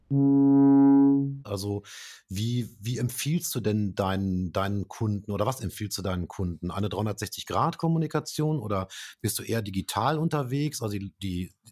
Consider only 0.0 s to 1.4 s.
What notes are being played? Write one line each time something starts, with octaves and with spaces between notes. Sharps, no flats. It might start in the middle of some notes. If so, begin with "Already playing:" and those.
C#3